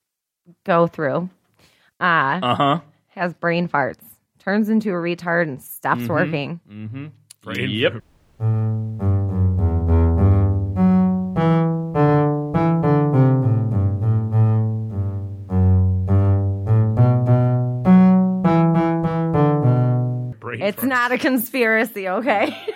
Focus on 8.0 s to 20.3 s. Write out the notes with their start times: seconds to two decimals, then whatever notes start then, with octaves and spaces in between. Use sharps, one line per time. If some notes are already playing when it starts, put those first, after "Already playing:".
8.40 A2
9.00 G2
9.29 F#2
9.59 E2
9.88 E2
10.18 G2
10.77 F#3
11.36 E3
11.95 D3
12.54 E3
12.84 D3
13.14 C3
13.42 A2
13.72 G2
14.02 A2
14.32 A2
14.91 G2
15.49 F#2
16.08 G2
16.67 A2
16.97 B2
17.27 B2
17.85 F#3
18.45 E3
18.75 E3
19.04 E3
19.34 D3
19.63 B2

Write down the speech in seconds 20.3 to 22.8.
brain It's farts. not a conspiracy, okay?